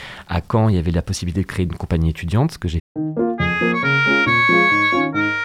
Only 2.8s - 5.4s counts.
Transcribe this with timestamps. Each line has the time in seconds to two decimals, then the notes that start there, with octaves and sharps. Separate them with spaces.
2.96 D#3
3.17 A#3 F4
3.39 F2 G#4
3.61 F3 A#3
3.74 C#5
3.83 C#3 A#4
4.05 G#3 C#4 F4
4.26 A#2 C#5
4.49 F3 G#3 F4
4.71 G#2
4.92 D#3 C#4 F4
5.14 G#2 A#4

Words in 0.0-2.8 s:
à Caen, il y avait la possibilité de créer une compagnie étudiante, ce que j'ai